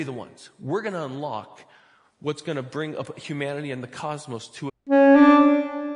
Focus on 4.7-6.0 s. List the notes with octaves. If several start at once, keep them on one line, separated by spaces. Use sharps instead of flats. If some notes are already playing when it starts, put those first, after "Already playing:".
C#4
D4